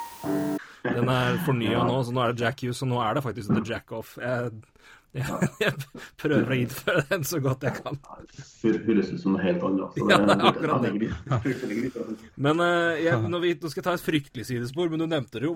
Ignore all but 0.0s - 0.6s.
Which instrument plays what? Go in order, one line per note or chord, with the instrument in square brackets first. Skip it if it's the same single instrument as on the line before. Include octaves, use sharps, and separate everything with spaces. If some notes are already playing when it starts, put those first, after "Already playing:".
Already playing: [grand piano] A#5
[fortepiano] E2 D3 G3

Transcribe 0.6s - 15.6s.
Den er fornya nå, så nå er det Jack Hughes, og nå er det faktisk The Jack Off. Jeg, jeg, jeg prøver å innføre den så godt jeg kan. Det Høres ut som noe helt annet. Ja, det er akkurat det. greit. Men eh, jeg, nå skal jeg ta et fryktelig sidespor, men du nevnte det jo.